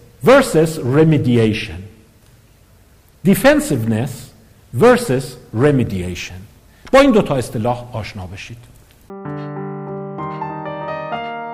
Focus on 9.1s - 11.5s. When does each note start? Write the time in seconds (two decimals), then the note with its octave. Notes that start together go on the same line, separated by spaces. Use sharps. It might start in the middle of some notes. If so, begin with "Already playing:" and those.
Already playing: G3
9.25 D3
9.56 G3
9.87 G3
10.18 D#3 C6
10.41 A5
10.50 D#4
10.65 D5
10.81 D#4
10.88 D#5
11.11 A#3 F5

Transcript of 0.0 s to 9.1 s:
versus remediation. Defensiveness versus remediation. با این دوتا اصطلاح آشنا بشید.